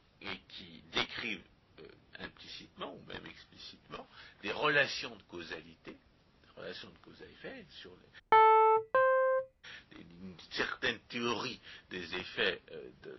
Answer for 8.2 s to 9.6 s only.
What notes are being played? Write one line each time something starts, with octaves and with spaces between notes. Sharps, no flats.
A4
C5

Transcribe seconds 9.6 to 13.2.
une certaine théorie des effets euh,